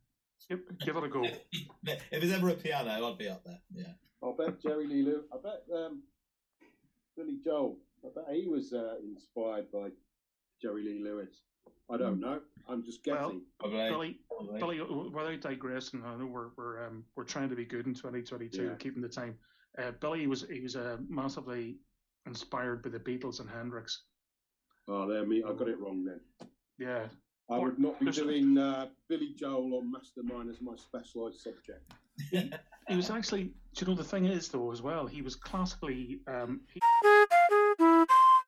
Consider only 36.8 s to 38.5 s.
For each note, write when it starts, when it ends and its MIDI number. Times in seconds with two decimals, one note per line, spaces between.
36.82 37.02 82
37.03 37.23 68
37.31 37.48 77
37.50 37.72 68
37.79 38.03 64
38.09 38.36 84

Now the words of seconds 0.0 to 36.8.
Give, give it a go. if there's ever a piano, I'd be up there. Yeah. I bet Jerry Lee Lewis. I bet um, Billy Joel. I bet he was uh, inspired by Jerry Lee Lewis. I don't know. I'm just guessing. Probably. Billy, Probably. Billy, without digressing, I know we're we're um, we're trying to be good in 2022, Yeah. keeping the time. Uh, Billy was he was uh, massively inspired by the Beatles and Hendrix. Oh, there me. I got it wrong then. Yeah, I would not be doing uh, Billy Joel on Mastermind as my specialised subject. he was actually. Do you know the thing is though as well? He was classically. Um, he,